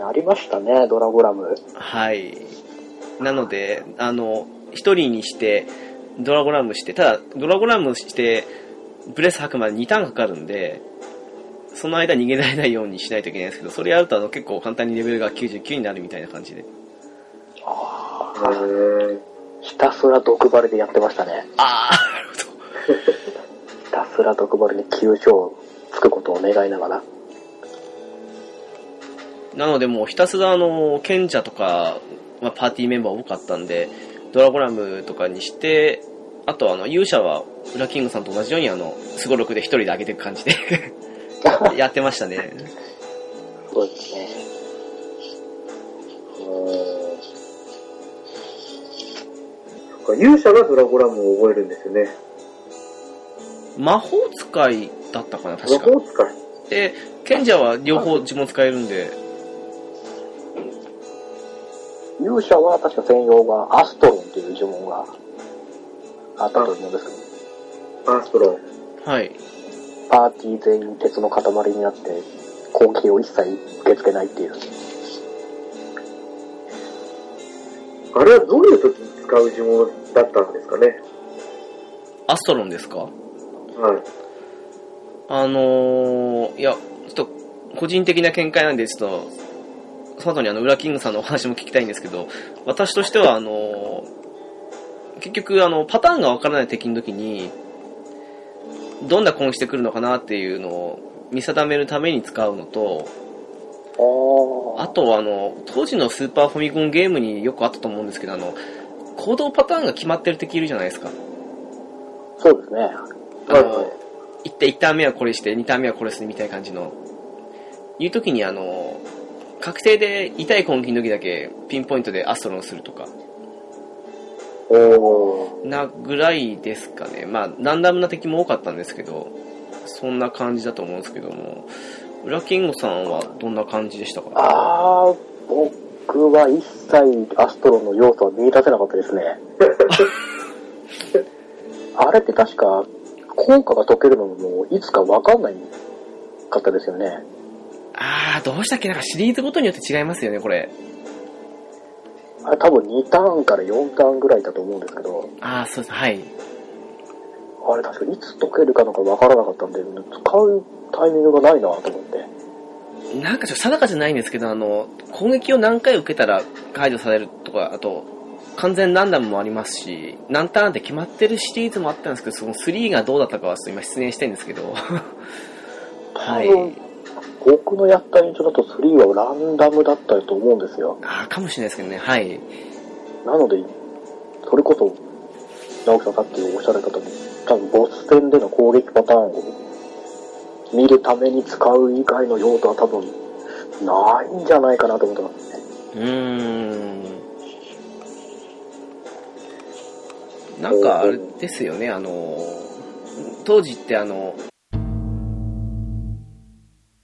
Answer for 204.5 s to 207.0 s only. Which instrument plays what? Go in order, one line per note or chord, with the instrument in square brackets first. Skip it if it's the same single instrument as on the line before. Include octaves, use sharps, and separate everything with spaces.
[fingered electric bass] G#1 A2 D#3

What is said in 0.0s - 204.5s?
ありましたね、ドラゴラム。はい。なので、あの、一人にして、ドラゴラムして、ただ、ドラゴラムして、ブレス吐くまで2ターンかかるんで、その間逃げられないようにしないといけないんですけど、それやるとあの結構簡単にレベルが99になるみたいな感じで。ああ、ー。ひたすら毒針でやってましたね。ああ、なるほど。ひたすら毒針で急所つくことを願いながら。なのでもうひたすらあの、賢者とか、まあ、パーティーメンバー多かったんで、ドラゴラムとかにして、あとあの、勇者は、ウラキングさんと同じようにあの、スゴロクで一人で上げていく感じで、やってましたね。そうですね。そっか勇者がドラゴラムを覚えるんですよね。魔法使いだったかな、魔確か。法使い。で、賢者は両方自分使えるんで、勇者は確か専用がアストロンっていう呪文があったと思うんですけど、アーストロン。はい。パーティー全員鉄の塊になって攻撃を一切受け付けないっていう。あれはどういう時に使う呪文だったんですかね？アストロンですか？はい。あのー、いや、ちょっと、個人的な見解なんで、ちょっと、その後にあの、ウラキングさんのお話も聞きたいんですけど、私としては、あのー結局、あの、パターンがわからない敵の時に、どんな攻撃してくるのかなっていうのを見定めるために使うのと、ああとはあの、当時のスーパーファミコンゲームによくあったと思うんですけど、あの、行動パターンが決まってる敵いるじゃないですか。そうですね。あはいの、一手一ターン目はこれして、二ターン目はこれするみたいな感じの、いう時にあの、確定で痛い攻撃の時だけピンポイントでアストロンをするとか、おー。なぐらいですかね。まあ、ランダムな敵も多かったんですけど、そんな感じだと思うんですけども、ウラキングさんはどんな感じでしたか？あー、僕は一切アストロンの要素は見出せなかったですね。あれって確か、効果が解けるのもいつかわかんないかったですよね。あー、どうしたっけ？なんかシリーズごとによって違いますよね、これ。あれ多分2ターンから4ターンぐらいだと思うんですけど、あー、そうです。はい。あれ確かいつ解けるかなんかわからなかったんで、使うタイミングがないなと思って。なんかちょっと定かじゃないんですけど、あの、攻撃を何回受けたら解除されるとか、あと、完全ランダムもありますし、何ターンって決まってるシリーズもあったんですけど、その3がどうだったかはちょっと今失念してるんですけど。はい。僕のやった印象だと3はランダムだったと思うんですよ。あーかもしれないですけどね、はい。なので、それこそ、直樹さんさっきおっしゃられたとおり、多分ボス戦での攻撃パターンを見るために使う以外の用途は多分ないんじゃないかなと思ってますね。うーん。なんかあれですよね、あの、当時ってあの、